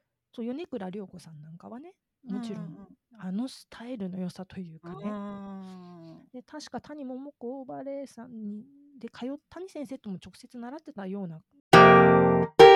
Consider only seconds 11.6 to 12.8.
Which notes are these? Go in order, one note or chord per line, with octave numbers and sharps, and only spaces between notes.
F2 C3 A#3 G4
G4 A#4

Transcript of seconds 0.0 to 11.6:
そう米倉涼子さんなんかはねもちろん、うんあのスタイルの良さというかね。うんで確か谷桃子バレエさんにで通っ谷先生とも直接習ってたような